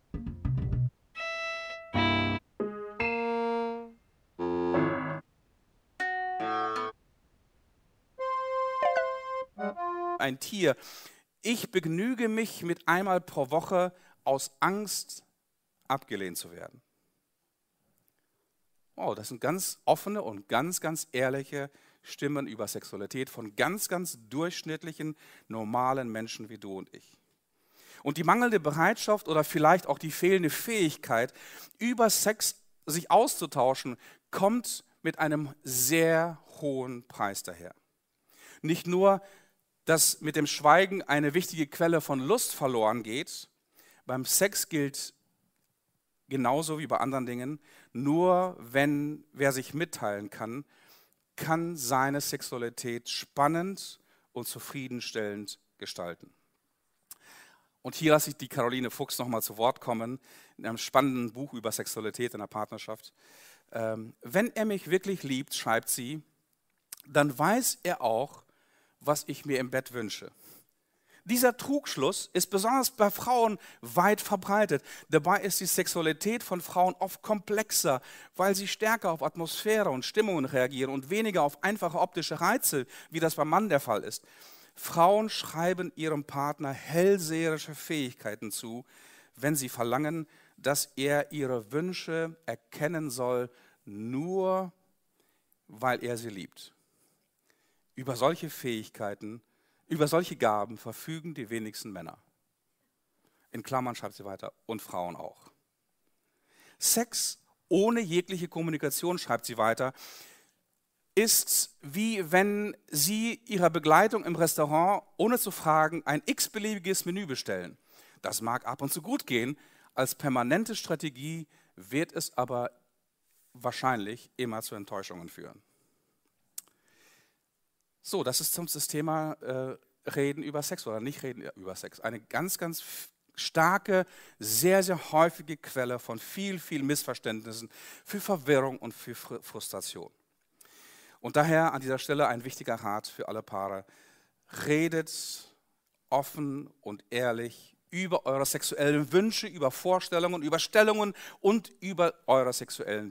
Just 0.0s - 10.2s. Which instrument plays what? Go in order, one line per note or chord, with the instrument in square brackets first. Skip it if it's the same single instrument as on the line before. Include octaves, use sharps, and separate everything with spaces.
[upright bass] A#3
F2
C3
F1 A#1
B2
[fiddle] E5
[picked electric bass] C2 G2 A#3 [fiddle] E4
[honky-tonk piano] G#3
[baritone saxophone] A#3 [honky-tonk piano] C7 D#7 E7
[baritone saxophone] F2
[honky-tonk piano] G#1 E4 C#5
[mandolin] F#4
[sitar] A2
[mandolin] B3 F6
[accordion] C5 C6
[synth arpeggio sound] D5 F5
E5 F#6
[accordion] G3 G#3 F#5
F4